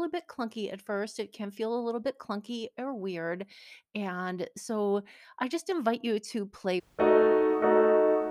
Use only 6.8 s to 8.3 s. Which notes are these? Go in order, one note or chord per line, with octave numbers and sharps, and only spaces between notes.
A3 D#4 F#4 A4 D#5
A3 D#4 F#4 A4 D#5